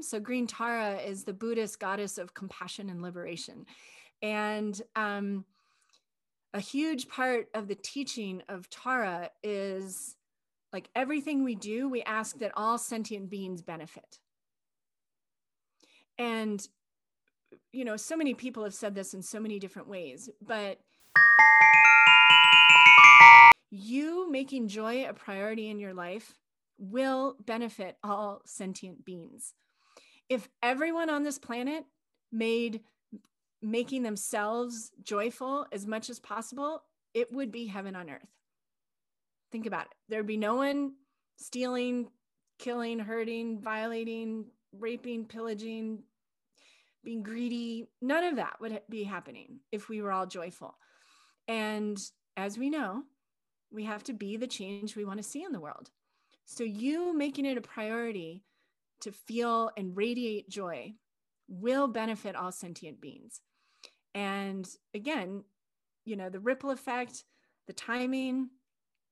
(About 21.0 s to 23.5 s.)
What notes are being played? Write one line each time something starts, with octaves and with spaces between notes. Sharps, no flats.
D6 G#6 A#6
A5 A#6 C7
A5 C7 D7
D#7
F6 D7 E7
B5 D#7 F7
B5 E7 F#7
F#7
F6 D#7 F7
D7 E7
B5
C#7 D#7
D6
C7 D7
A#5 B6 C#7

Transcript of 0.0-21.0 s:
So, Green Tara is the Buddhist goddess of compassion and liberation. And um, a huge part of the teaching of Tara is like everything we do, we ask that all sentient beings benefit. And, you know, so many people have said this in so many different ways, but